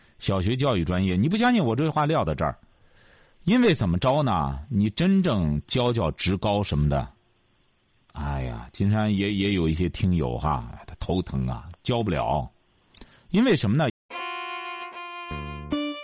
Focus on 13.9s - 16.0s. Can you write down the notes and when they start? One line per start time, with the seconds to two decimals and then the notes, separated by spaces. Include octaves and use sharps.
14.11 F4 F#4
14.93 F4
15.31 D2
15.72 D4 D5